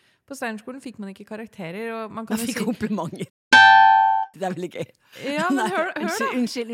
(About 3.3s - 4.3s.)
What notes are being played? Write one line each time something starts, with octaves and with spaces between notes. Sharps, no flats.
G5 A5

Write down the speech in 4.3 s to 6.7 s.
Det er veldig gøy. Ja, men Nei, hør, hør unnskyld, unnskyld.